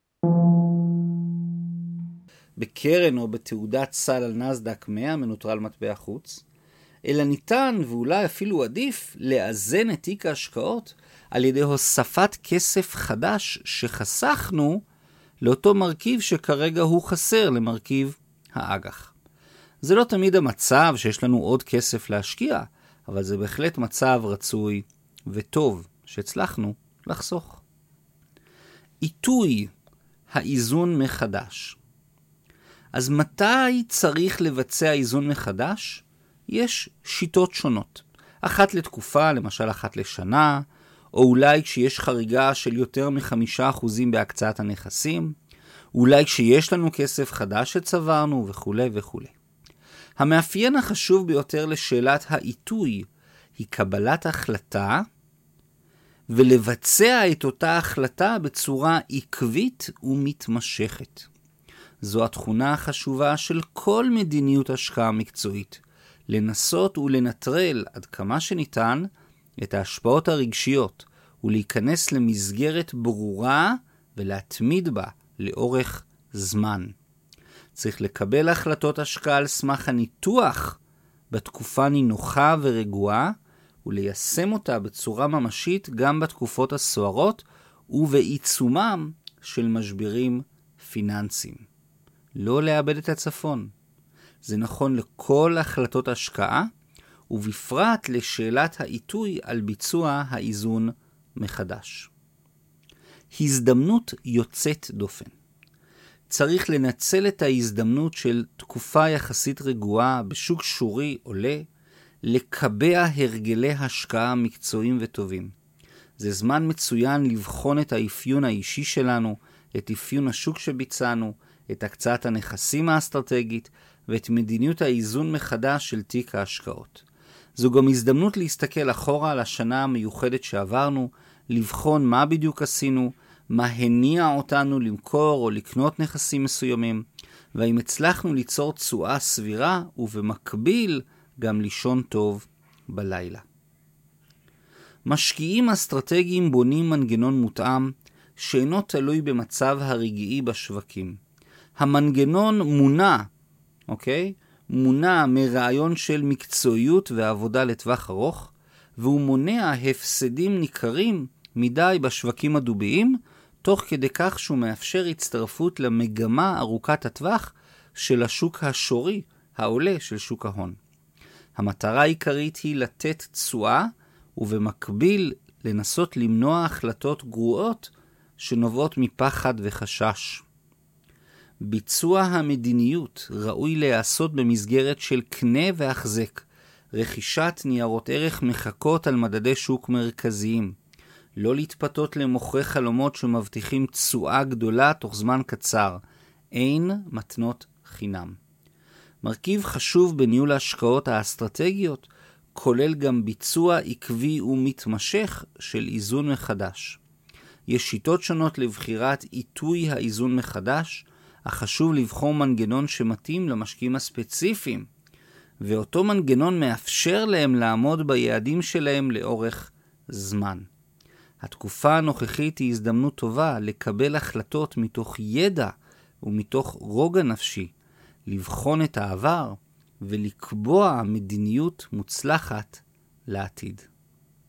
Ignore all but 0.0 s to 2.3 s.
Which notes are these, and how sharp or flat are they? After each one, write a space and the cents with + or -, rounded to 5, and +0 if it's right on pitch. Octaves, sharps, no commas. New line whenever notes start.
F3 -40